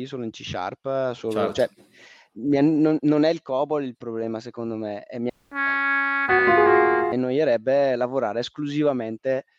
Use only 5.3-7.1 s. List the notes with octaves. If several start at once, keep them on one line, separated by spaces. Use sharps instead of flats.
C#4
B3 F#4
F#4
F4
G#4
A#3 F#4